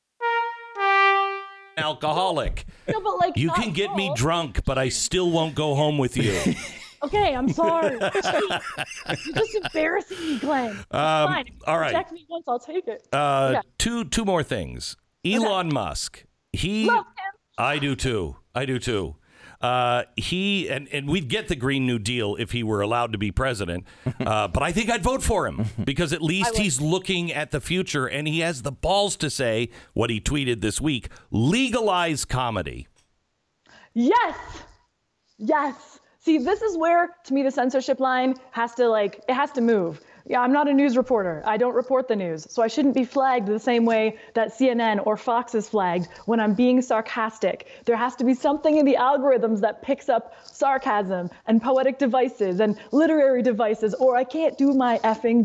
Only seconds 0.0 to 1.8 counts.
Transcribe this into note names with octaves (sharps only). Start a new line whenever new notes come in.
A#4
G4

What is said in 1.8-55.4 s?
alcoholic. No, but like You can get me drunk, but I still won't go home with you. Okay, I'm sorry. You're just embarrassing me, Glenn. It's fine. If you Um, all right. Reject me once, I'll take it. Uh, Yeah. Two, two more things. Elon Musk. He, Love him. I do too. I do too. Uh, he and, and we'd get the Green New Deal if he were allowed to be president. Uh, but I think I'd vote for him because at least he's looking at the future and he has the balls to say what he tweeted this week: legalize comedy. Yes. Yes. See, this is where, to me, the censorship line has to like it has to move Yeah, I'm not a news reporter. I don't report the news. So I shouldn't be flagged the same way that CNN or Fox is flagged when I'm being sarcastic. There has to be something in the algorithms that picks up sarcasm and poetic devices and literary devices, or I can't do my effing